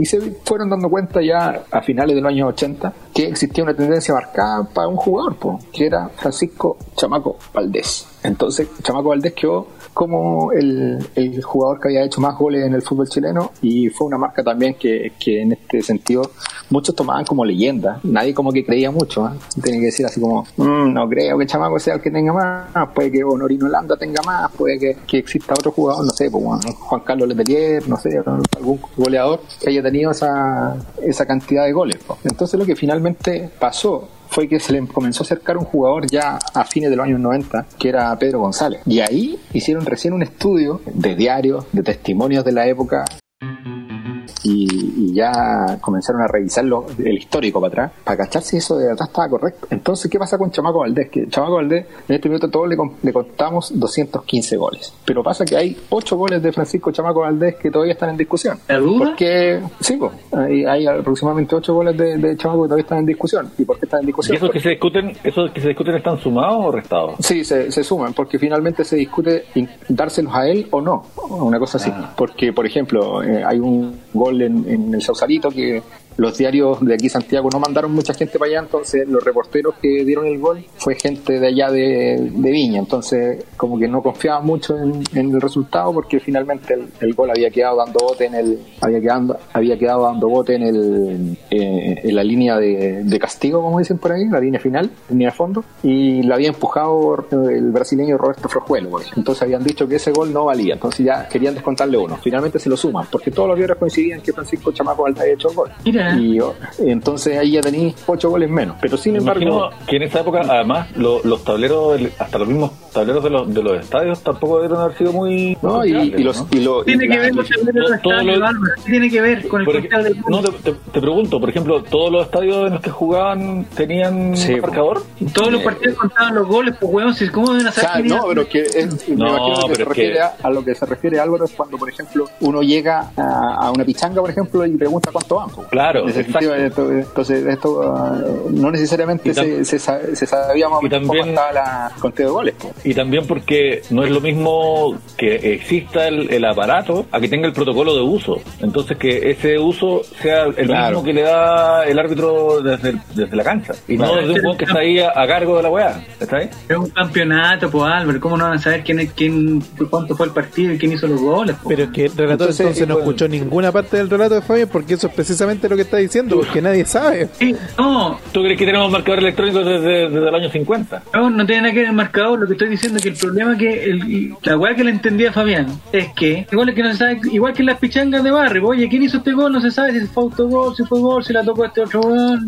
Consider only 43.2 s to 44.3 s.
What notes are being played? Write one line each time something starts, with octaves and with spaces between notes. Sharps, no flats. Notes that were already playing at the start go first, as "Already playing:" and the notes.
C3
B2
A2
B2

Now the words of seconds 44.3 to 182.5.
y, y ya comenzaron a revisar lo- el histórico para atrás, para cachar si eso de verdad estaba correcto. Entonces, ¿qué pasa con Chamaco Valdés? Que Chamaco Valdés, en este minuto todos le, le contamos 215 goles. Pero pasa que hay 8 goles de Francisco Chamaco Valdés que todavía están en discusión. Porque, sí, po, hay, hay aproximadamente 8 goles de, de Chamaco que todavía están en discusión. ¿Y por qué están en ¿Y discusión? esos que se discuten, esos que se discuten están sumados o restados? Sí, se, se suman, porque finalmente se discute dárselos a él o no, una cosa así. Porque, por ejemplo, eh, hay un gol en, en el Sausalito que los diarios de aquí Santiago no mandaron mucha gente para allá, entonces los reporteros que dieron el gol fue gente de allá de, Viña, entonces como que no confiaban mucho en, el resultado porque finalmente el, gol había quedado dando bote en el había quedado había quedado dando bote en el eh, la línea de, castigo como dicen por ahí, la línea final, línea de fondo y lo había empujado el brasileño Roberto Frojuelo, entonces habían dicho que ese gol no valía, entonces ya querían descontarle uno, finalmente se lo suman porque todos los diarios coincidían que Francisco Chamaco Valdés había hecho el gol. Mira. Y entonces ahí ya tenéis ocho goles menos. Pero sin Me embargo, imagino que en esa época, además, lo- los tableros, hasta los mismos tableros de los, de los estadios tampoco deben haber sido muy. no, y, y los, y lo- y Tiene que la- ver con el todo- del todo estadio, lo- Álvaro. ¿Qué tiene que ver con el del no, te, te- te pregunto, por ejemplo, ¿todos los estadios en los que jugaban tenían Sí, marcador? Todos los Eh, partidos contaban los goles, pues weón, si ¿cómo deben O hacer sea, no, pero que es- me No, imagino que se pero es refiere que- a, a lo que se refiere Álvaro es cuando, por ejemplo, uno llega a, a una pichanga, por ejemplo, y pregunta cuánto van. Claro, En ese exacto. sentido, esto- entonces, esto ah, no necesariamente se, se, sa- se sabía más o menos cómo estaba la conteo de goles. po. Y también porque no es lo mismo que exista el, el aparato a que tenga el protocolo de uso. Entonces que ese uso sea el Claro. mismo que le da el árbitro desde, el- desde la cancha. Y Claro. no desde un juego que está ahí a, a cargo de la weá. ¿Está ahí? Es un campeonato, pues Álvaro, ¿cómo no van a saber quién quién, cuánto fue el partido y quién hizo los goles? po? Pero es que el relator Entonces, entonces, no bueno. escuchó ninguna parte del relato de Fabián porque eso es precisamente lo que está diciendo, porque nadie sabe. Sí, no, ¿Tú crees que tenemos marcador electrónico desde, desde el año 50? no, no tiene nada que ver el marcador, lo que estoy diciendo es que el problema es que el, la weá que le entendía Fabián es que igual es que no se sabe, igual que en las pichangas de barrio, pues, oye, ¿quién hizo este gol? No se sabe si fue autogol, si fue gol, si la tocó este otro gol,